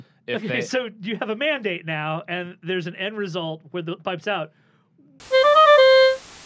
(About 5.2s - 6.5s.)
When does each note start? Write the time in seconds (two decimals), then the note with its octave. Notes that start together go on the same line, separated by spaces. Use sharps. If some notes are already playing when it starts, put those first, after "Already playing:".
5.33 C5
5.44 D5
5.55 D#5
5.66 D5
5.78 C5